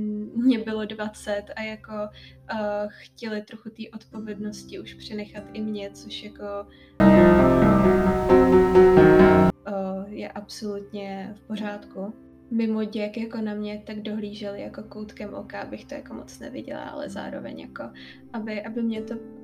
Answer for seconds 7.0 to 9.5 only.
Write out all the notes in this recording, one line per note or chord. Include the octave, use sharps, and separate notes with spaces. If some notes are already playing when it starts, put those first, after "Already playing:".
Already playing: C2 D#4
F3
C3
C2
F#3
F#3
F#3 C4
F#3
F#3
D#3
F#2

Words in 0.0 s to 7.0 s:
mě bylo 20 a jako chtěli trochu té odpovědnosti už přenechat i mě, což jako